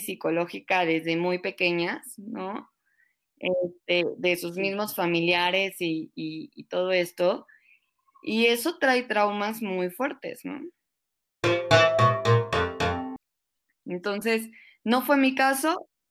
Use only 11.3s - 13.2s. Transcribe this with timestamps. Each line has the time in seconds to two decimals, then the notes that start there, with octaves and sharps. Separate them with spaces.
11.44 F3
11.71 E3
11.99 B2
12.25 A#2
12.53 F2
12.80 F2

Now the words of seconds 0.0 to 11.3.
psicológica desde muy pequeñas, ¿no? Este, de sus mismos familiares y, y, todo esto. Y eso trae traumas muy fuertes, ¿no?